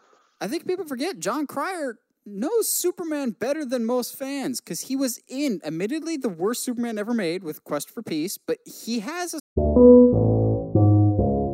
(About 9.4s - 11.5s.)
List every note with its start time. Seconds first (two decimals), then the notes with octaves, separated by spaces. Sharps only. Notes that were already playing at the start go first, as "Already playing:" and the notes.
9.57 D2
9.76 B3
10.12 A1
10.75 G#2
11.18 C#2